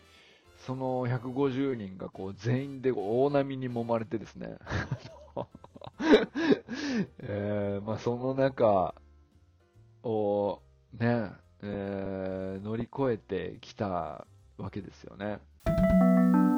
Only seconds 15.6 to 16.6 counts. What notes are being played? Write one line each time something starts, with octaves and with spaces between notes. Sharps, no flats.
E3 E5
F#3
E5
F#3
B3
B3
D4